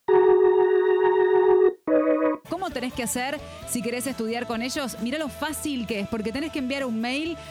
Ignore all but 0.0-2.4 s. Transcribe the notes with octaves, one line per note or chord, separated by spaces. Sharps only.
F#4 G#4 A#5
D#4 B4 C#5 D#5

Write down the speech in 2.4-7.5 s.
¿Cómo tenés que hacer si querés estudiar con ellos? Mira lo fácil que es, porque tenés que enviar un mail